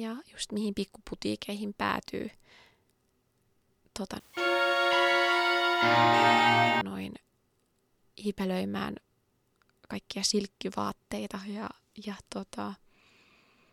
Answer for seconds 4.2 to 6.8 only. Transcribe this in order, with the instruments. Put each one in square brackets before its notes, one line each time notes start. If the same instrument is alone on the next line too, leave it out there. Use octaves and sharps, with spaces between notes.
[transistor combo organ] F4 [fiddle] C#5 [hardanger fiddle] A#5 C#6
[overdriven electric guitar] B5
[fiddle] F#5
[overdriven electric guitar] A#2 [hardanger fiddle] D#4
[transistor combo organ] G4 [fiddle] A4 F6